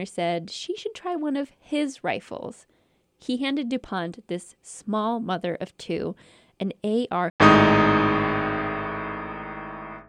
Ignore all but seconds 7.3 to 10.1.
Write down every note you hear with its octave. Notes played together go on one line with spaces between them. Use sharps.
G#1 A2 G#3 D#4 D#6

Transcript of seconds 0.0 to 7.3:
said she should try one of his rifles. He handed DuPont this small mother of two, an AR